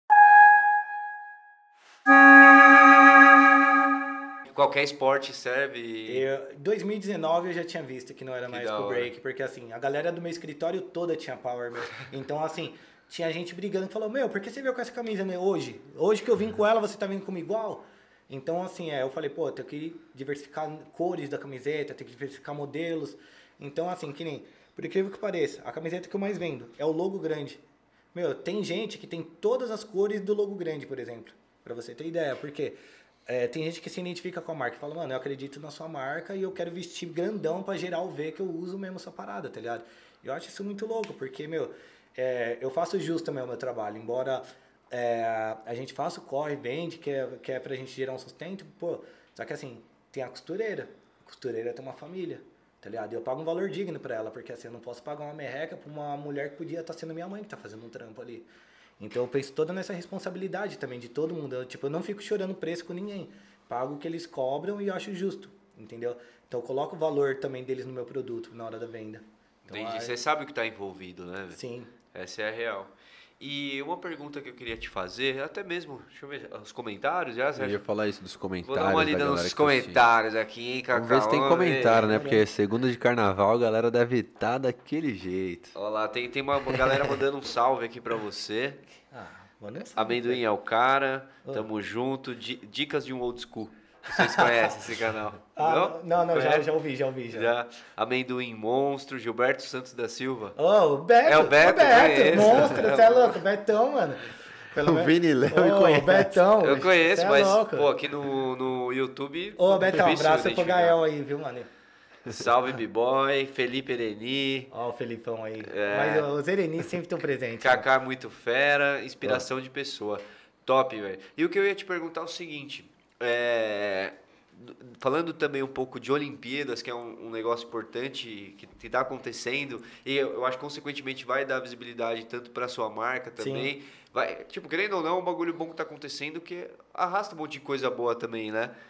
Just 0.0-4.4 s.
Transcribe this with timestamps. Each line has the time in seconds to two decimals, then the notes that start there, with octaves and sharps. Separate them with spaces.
0.10 G#5
2.06 C#4 G5 D#6 G#6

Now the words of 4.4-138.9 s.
Que qualquer esporte serve. Eu, 2019 eu já tinha visto que não era Que mais pro break, porque assim, a galera do meu escritório toda tinha power, meu. Então, assim, tinha gente brigando que falou, meu, por que você veio com essa camisa né, hoje? Hoje que eu vim com ela, você tá vindo comigo igual? Então, assim, é, eu falei, pô, tenho que diversificar cores da camiseta, tenho que diversificar modelos. Então, assim, que nem, por incrível que pareça, a camiseta que eu mais vendo é o logo grande. Meu, tem gente que tem todas as cores do logo grande, por exemplo. Pra você ter ideia. Porque é, tem gente que se identifica com a marca e fala, mano, eu acredito na sua marca e eu quero vestir grandão pra geral ver que eu uso mesmo essa parada, tá ligado? Eu acho isso muito louco, porque, meu, é, eu faço justo também o meu trabalho. Embora é, a gente faça o corre, vende, que é, que é pra gente gerar um sustento, pô, só que assim, tem a costureira. A costureira tem uma família, tá ligado? E eu pago um valor digno pra ela, porque assim, eu não posso pagar uma merreca pra uma mulher que podia estar tá sendo minha mãe que tá fazendo um trampo ali. Então eu penso toda nessa responsabilidade também de todo mundo. Eu, tipo, eu não fico chorando preço com ninguém. Pago o que eles cobram e eu acho justo, entendeu? Então eu coloco o valor também deles no meu produto na hora da venda. Então, Entendi. aí- Você sabe o que está envolvido, né? Sim. Essa é a real. E uma pergunta que eu queria te fazer, até mesmo, deixa eu ver os comentários já, Eu ia falar isso dos comentários. Vou dar uma da lida galera nos comentários aqui, hein, Cacau? Vamos ver se tem comentário, né? Porque segunda de carnaval a galera deve estar daquele jeito. Olha lá, tem, tem uma galera mandando um salve aqui pra você. Ah, mano, Amendoim é o cara, tamo junto. Di- Dicas de um old school. Vocês conhecem esse canal? Ah, não, não, já, Conhece? já ouvi, já ouvi. Já. Já. Amendoim Monstro, Gilberto Santos da Silva. Ô, o Beto. É o Beto, conheço. monstro, você é louco, Betão, mano. Pelo O Vini Léo me Ô, conhece. O Betão. Eu conheço, é mas louco. pô, aqui no, no YouTube. Ô, Betão, difícil abraço pro. Gael aí, viu, mano? Salve B-Boy, Felipe Ereni, Ó, o Felipão aí. É. Mas ó, os Ereni sempre estão presentes. né? Kaká muito fera, inspiração de pessoa. Top, velho. E o que eu ia te perguntar é o seguinte: é, falando também um pouco de Olimpíadas, que é um, um negócio importante que está acontecendo, e eu, eu acho que consequentemente vai dar visibilidade tanto para sua marca também. Vai, tipo, querendo ou não, é um bagulho bom que está acontecendo que arrasta um monte de coisa boa também, né?